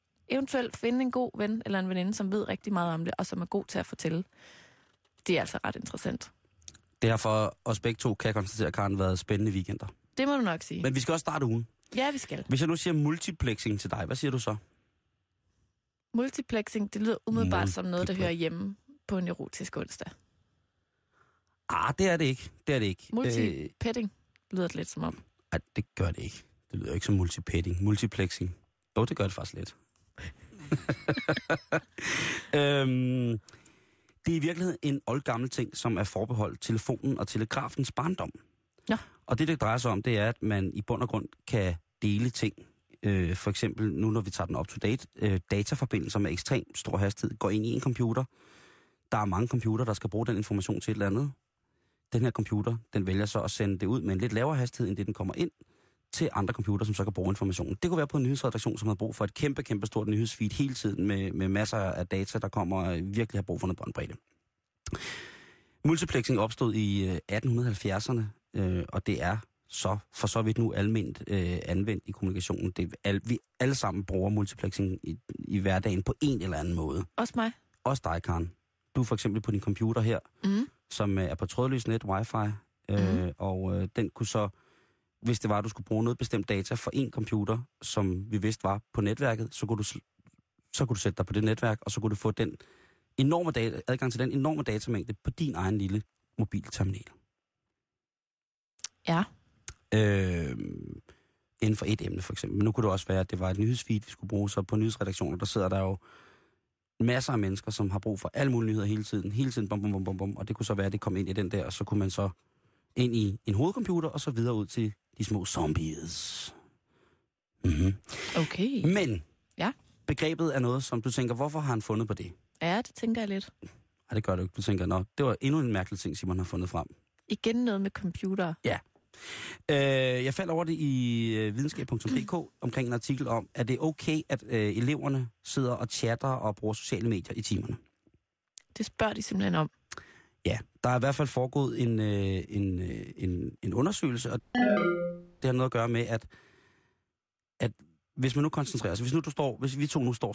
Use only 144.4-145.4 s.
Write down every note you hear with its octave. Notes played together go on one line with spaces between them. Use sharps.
B3
G#3
G3
F3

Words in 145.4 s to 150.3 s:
det har noget at gøre med, at, at hvis man nu koncentrerer sig, hvis, nu du står, hvis vi to nu står og